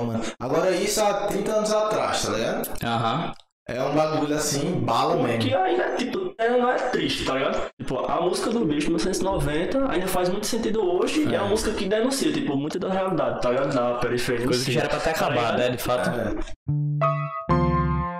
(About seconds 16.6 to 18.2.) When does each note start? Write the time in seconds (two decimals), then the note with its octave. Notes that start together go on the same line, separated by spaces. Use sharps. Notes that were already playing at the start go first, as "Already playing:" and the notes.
16.68 D3
17.01 E5 C#6 D#6
17.49 C#2 D#3 F3 B3 C6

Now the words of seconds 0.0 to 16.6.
mano. Agora isso há 30 anos atrás, tá ligado? Aham. É um bagulho assim, bala Que mesmo. ainda, tipo, é, não é triste, tá ligado? Tipo, a música do bicho 1990 ainda faz muito sentido hoje e é uma música que denuncia, tipo, muito da realidade, tá ligado? Da periferia. Coisa que já era pra ter acabado, né? De fato. É.